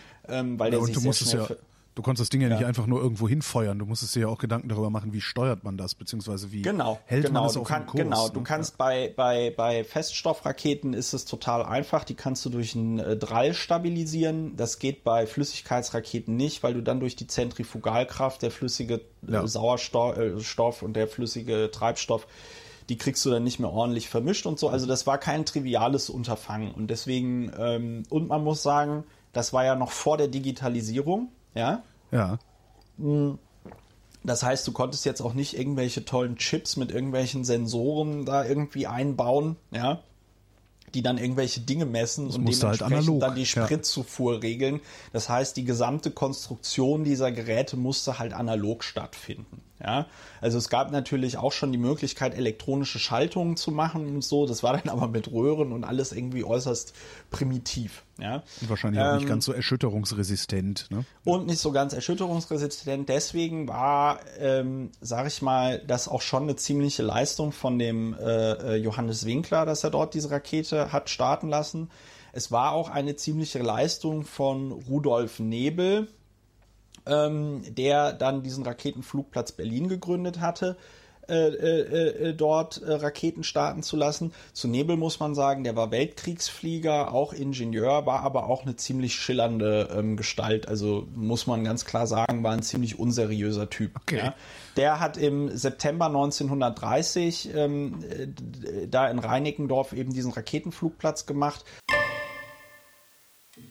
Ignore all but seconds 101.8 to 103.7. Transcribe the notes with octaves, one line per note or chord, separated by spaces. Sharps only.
D5 A5 C6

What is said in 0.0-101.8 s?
Ähm, weil ja, der sich sehr schnell ja Du konntest das Ding ja, ja, nicht einfach nur irgendwo hinfeuern. Du musstest dir ja auch Gedanken darüber machen, wie steuert man das, beziehungsweise wie genau, hält genau, man es du auf kann, Kurs. Genau, du ne? kannst ja. bei, bei, bei Feststoffraketen ist es total einfach. Die kannst du durch einen äh, Drall stabilisieren. Das geht bei Flüssigkeitsraketen nicht, weil du dann durch die Zentrifugalkraft der flüssige äh, ja. Sauerstoff äh, und der flüssige Treibstoff die kriegst du dann nicht mehr ordentlich vermischt und so. Also das war kein triviales Unterfangen. Und deswegen, ähm, und man muss sagen, das war ja noch vor der Digitalisierung. Ja. Ja. Hm. Das heißt, du konntest jetzt auch nicht irgendwelche tollen Chips mit irgendwelchen Sensoren da irgendwie einbauen, ja, die dann irgendwelche Dinge messen das und halt dementsprechend halt dann die Spritzufuhr ja. regeln. Das heißt, die gesamte Konstruktion dieser Geräte musste halt analog stattfinden. Ja, also es gab natürlich auch schon die Möglichkeit, elektronische Schaltungen zu machen und so. Das war dann aber mit Röhren und alles irgendwie äußerst primitiv. Ja, und wahrscheinlich ähm, auch nicht ähm, ganz so erschütterungsresistent. Ne? Und nicht so ganz erschütterungsresistent. Deswegen war, ähm, sage ich mal, das auch schon eine ziemliche Leistung von dem äh, äh, Johannes Winkler, dass er dort diese Rakete hat starten lassen. Es war auch eine ziemliche Leistung von Rudolf Nebel, ähm, der dann diesen Raketenflugplatz Berlin gegründet hatte. Äh, äh, äh, dort äh, Raketen starten zu lassen. Zu Nebel muss man sagen, der war Weltkriegsflieger, auch Ingenieur, war aber auch eine ziemlich schillernde ähm, Gestalt. Also muss man ganz klar sagen, war ein ziemlich unseriöser Typ. Okay. Ja. Der hat im September 1930 ähm, äh, da in Reinickendorf eben diesen Raketenflugplatz gemacht,